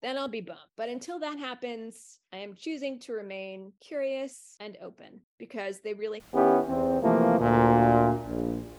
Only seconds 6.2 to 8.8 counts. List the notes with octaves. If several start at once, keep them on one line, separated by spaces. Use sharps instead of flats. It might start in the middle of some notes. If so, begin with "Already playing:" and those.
D#3 B3 C#4 E4 G4
E2 C4
C3 E3 F3 A3 A#3
D2 A#2
A#1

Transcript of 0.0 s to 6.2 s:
Then I'll be bummed. But until that happens, I am choosing to remain curious and open because they really